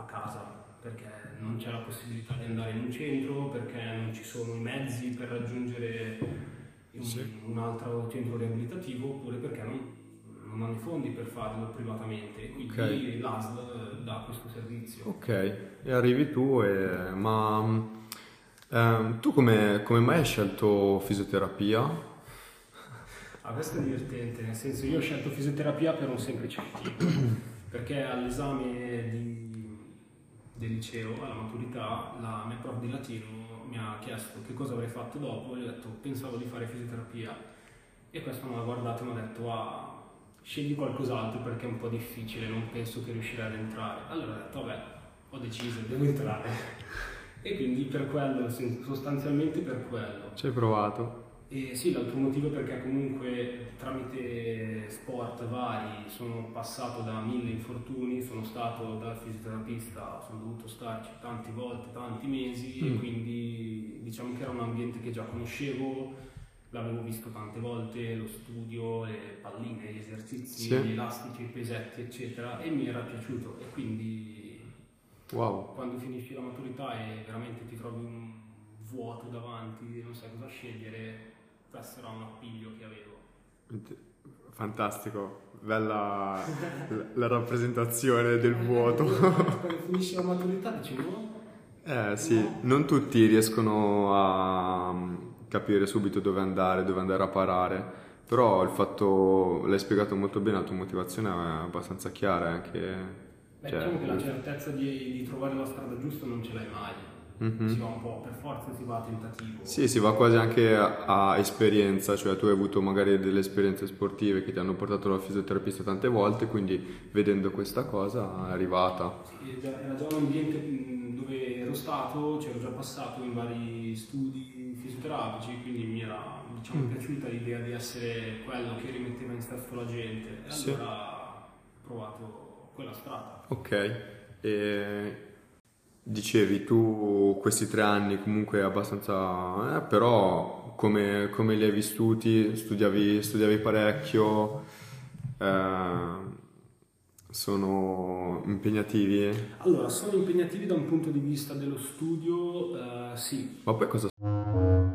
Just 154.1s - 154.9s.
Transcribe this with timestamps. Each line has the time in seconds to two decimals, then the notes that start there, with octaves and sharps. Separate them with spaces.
154.20 G#2
154.45 G#2
154.54 F#2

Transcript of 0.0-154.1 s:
casa, perché non c'è la possibilità di andare in un centro, perché non ci sono i mezzi per raggiungere un, un altro centro riabilitativo, oppure perché non, non hanno i fondi per farlo privatamente. Quindi Ok. l'ASL dà questo servizio. ok, e arrivi tu e... ma ehm, tu come, come mai hai scelto fisioterapia? Ah, questo è divertente, nel senso io ho scelto fisioterapia per un semplice motivo, perché all'esame di- del liceo, alla maturità, la mia prof di latino mi ha chiesto che cosa avrei fatto dopo e ho detto pensavo di fare fisioterapia e questo mi ha guardato e mi ha detto ah, scegli qualcos'altro perché è un po' difficile, non penso che riuscirai ad entrare. Allora ho detto vabbè, ho deciso, devo entrare. E quindi per quello, sostanzialmente per quello. Ci hai provato? E sì, l'altro motivo è perché comunque tramite sport vari sono passato da mille infortuni, sono stato dal fisioterapista, sono dovuto starci tante volte, tanti mesi e Mm. quindi diciamo che era un ambiente che già conoscevo, l'avevo visto tante volte, lo studio, le palline, gli esercizi, Sì. gli elastici, i pesetti eccetera e mi era piaciuto e quindi Wow, quando finisci la maturità e veramente ti trovi un vuoto davanti e non sai cosa scegliere, questo era un appiglio che avevo. fantastico, bella la, rappresentazione del vuoto. Quando finisci la maturità dici no? Eh sì, non tutti riescono a mm, capire subito dove andare, dove andare a parare, però il fatto, l'hai spiegato molto bene, la tua motivazione è abbastanza chiara anche... Beh, cioè, diciamo che la certezza di, di trovare la strada giusta non ce l'hai mai. Mhm. Si va un po', per forza si va a tentativo. Sì, si va quasi anche a, a esperienza, cioè tu hai avuto magari delle esperienze sportive che ti hanno portato dal fisioterapista tante volte, quindi vedendo questa cosa è arrivata. Sì, era già un ambiente dove ero stato, c'ero già passato in vari studi fisioterapici, quindi mi era diciamo, Mm. piaciuta l'idea di essere quello che rimetteva in sesto la gente. E Sì. allora ho provato quella strada. Ok, e dicevi tu questi tre anni comunque abbastanza, eh, però come, come li hai vissuti? Studiavi, studiavi parecchio? Eh, sono impegnativi? Allora, sono impegnativi da un punto di vista dello studio, eh, sì. Ma poi cosa